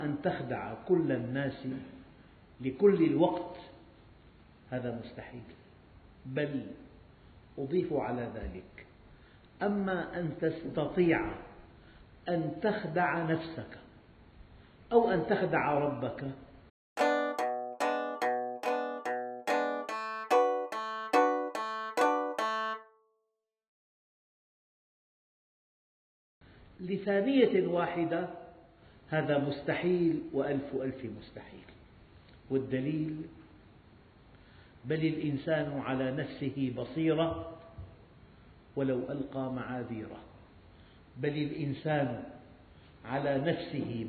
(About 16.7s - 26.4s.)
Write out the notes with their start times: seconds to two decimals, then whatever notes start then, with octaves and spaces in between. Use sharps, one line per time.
16.97 G#3 B3 D4
17.38 B2
17.80 G#3 B3 D4
18.22 B2
18.63 G#3 B3 D4
19.05 B2
19.47 G#3 B3 D4
19.89 A3
20.31 D4 F#4 B4
20.72 A3
21.13 D4 F#4 B4
21.55 A3
21.97 D4 F#4 B4
22.38 A3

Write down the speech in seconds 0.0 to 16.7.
أن تخدع كل الناس لكل الوقت هذا مستحيل. بل أضيف على ذلك. أما أن تستطيع أن تخدع نفسك أو أن تخدع ربك